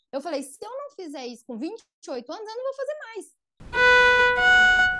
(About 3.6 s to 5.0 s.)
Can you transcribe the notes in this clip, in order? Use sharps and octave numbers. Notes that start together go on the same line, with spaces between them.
B4
F#5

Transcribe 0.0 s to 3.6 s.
Eu falei, se eu não fizer isso com 28 anos, eu não vou fazer mais.